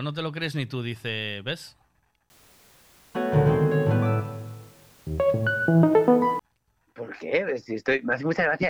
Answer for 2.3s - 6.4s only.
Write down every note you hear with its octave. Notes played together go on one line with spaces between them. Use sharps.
A3 B3 F#4 C#5 F#5
D2 A#2 D3 D#3
D#3 G#3 C4
C#5
A2 G3 A3 B3
D6 E6
D#2
C#5
A2
F#6
E3
D#4
A4
B3
B5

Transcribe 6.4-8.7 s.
¿Por qué? Pues si estoy, me hace mucha gracia.